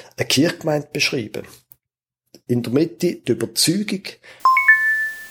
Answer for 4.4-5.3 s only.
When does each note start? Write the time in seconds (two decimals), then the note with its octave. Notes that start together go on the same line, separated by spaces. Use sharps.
4.45 C6
4.57 C#7
4.68 A6